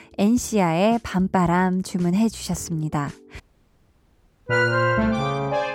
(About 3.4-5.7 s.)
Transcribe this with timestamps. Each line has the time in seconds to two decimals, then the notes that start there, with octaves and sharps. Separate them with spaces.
4.49 A#2 B4 F6
4.71 C5
4.96 C2 A3
5.11 C#3 G5 D6
5.51 C5 D5 G#5